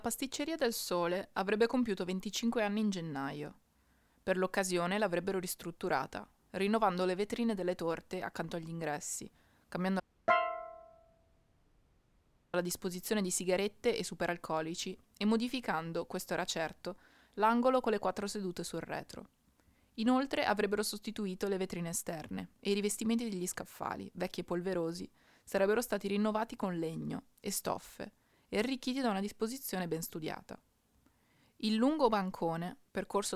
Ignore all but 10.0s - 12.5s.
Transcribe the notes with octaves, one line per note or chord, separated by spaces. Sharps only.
E5 F5 C6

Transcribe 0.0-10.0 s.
pasticceria del Sole avrebbe compiuto 25 anni in gennaio. Per l'occasione l'avrebbero ristrutturata, rinnovando le vetrine delle torte accanto agli ingressi, cambiando